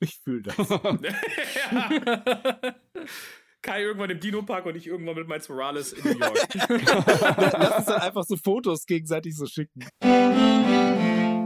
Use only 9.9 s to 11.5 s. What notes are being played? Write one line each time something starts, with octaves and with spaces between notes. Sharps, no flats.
G3 B3
A3 C4
G3 B3
F3 A3